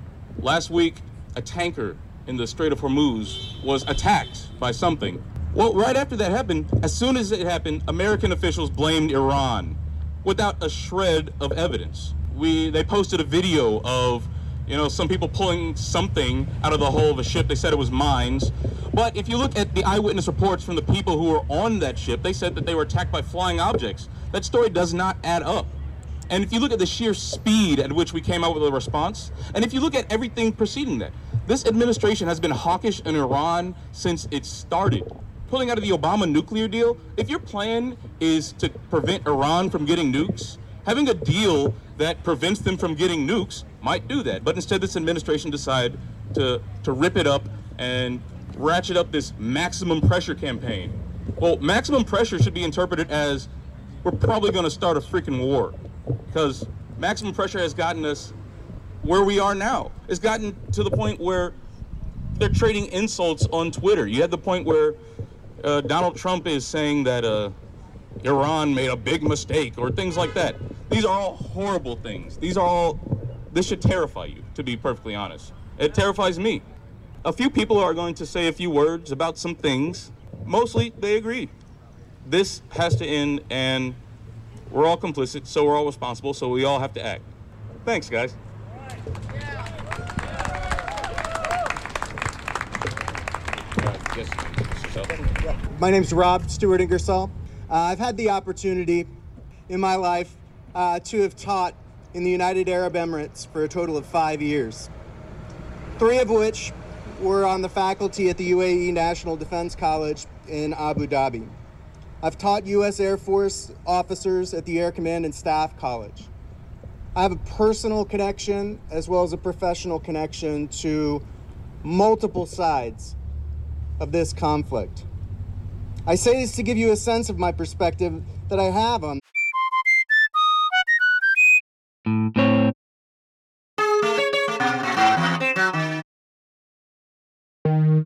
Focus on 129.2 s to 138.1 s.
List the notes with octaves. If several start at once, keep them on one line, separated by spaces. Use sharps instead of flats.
D7
C6
C6
C7
A6
D#6
F#5
A#6
F#6
G6
D#7
A2
A2 C4 C#5
G#4
A3
C#5
C#5
A3
B2
A#2
G#2
E2
C4
F#3
D#3
D#3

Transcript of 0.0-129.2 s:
Last week, a tanker in the Strait of Hormuz was attacked by something. Well, right after that happened, as soon as it happened, American officials blamed Iran without a shred of evidence. We they posted a video of you know, some people pulling something out of the hull of a ship. They said it was mines. But if you look at the eyewitness reports from the people who were on that ship, they said that they were attacked by flying objects. That story does not add up. And if you look at the sheer speed at which we came out with a response, and if you look at everything preceding that, this administration has been hawkish in Iran since it started. Pulling out of the Obama nuclear deal, if your plan is to prevent Iran from getting nukes, having a deal that prevents them from getting nukes might do that. But instead, this administration decided to, to rip it up and ratchet up this maximum pressure campaign. Well, maximum pressure should be interpreted as we're probably going to start a freaking war because maximum pressure has gotten us where we are now. It's gotten to the point where they're trading insults on Twitter. You had the point where uh, Donald Trump is saying that uh, Iran made a big mistake or things like that. These are all horrible things. These are all, this should terrify you, to be perfectly honest. It terrifies me. A few people are going to say a few words about some things. Mostly, they agree. This has to end, and we're all complicit, so we're all responsible, so we all have to act. Thanks, guys. My name's Rob Stewart Ingersoll. Uh, I've had the opportunity in my life uh, to have taught in the United Arab Emirates for a total of five years, three of which were on the faculty at the UAE National Defense College in Abu Dhabi. I've taught U.S. Air Force officers at the Air Command and Staff College. I have a personal connection as well as a professional connection to multiple sides of this conflict. I say this to give you a sense of my perspective that I have on